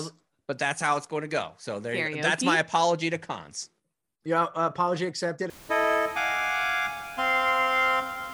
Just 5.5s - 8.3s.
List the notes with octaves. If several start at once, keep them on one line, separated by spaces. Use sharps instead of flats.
E4 A4 D#5
F5 F#5 G#5 D6
C4 F5 C6